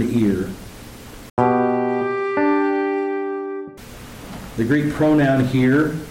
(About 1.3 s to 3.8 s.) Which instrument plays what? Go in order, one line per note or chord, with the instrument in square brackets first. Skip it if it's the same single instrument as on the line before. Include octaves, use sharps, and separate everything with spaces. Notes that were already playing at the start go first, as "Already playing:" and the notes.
[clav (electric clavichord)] B2 [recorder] G4
[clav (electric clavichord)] D4